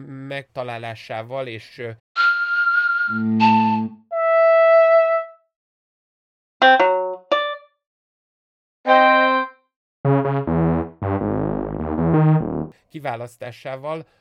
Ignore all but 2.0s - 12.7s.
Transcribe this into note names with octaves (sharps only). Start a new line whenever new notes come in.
F6
A2
A5
E5
C4
F#3
D5
C4 C5 D#5 G5
C#3
C#3
E2
G2
G#1
D#2
E2
D#3
D#1